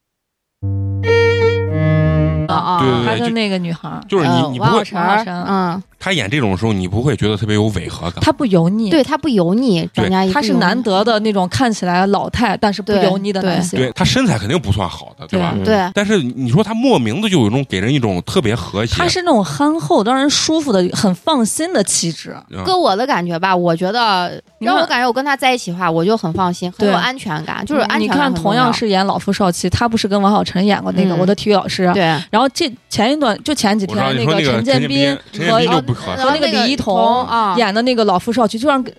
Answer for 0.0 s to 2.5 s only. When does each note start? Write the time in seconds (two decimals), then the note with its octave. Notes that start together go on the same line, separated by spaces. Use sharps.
0.62 G2
1.05 A#4
1.70 D#3
2.04 E2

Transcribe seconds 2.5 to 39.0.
啊，对对他跟那个女孩，就是你呃你不会王小晨王小晨嗯，他演这种时候，你不会觉得特别有违和感。他不油腻，对他不油腻，对。张嘉译他是难得的那种看起来老态但是不油腻的男性。对他身材肯定不算好的，对吧？嗯对，但是你说他莫名的就有一种给人一种特别和谐，他是那种憨厚、让人舒服的、很放心的气质。嗯。搁我的感觉吧，我觉得让我感觉我跟他在一起的话，我就很放心，很有安全感，就是安你全感看，同样是演老夫少妻，他不是跟王小晨演过那个《嗯。我的体育老师》对，然后这前一段就前几天那个陈建斌，和不合适。然后那个李一桐啊，演的那个老夫少妻，就让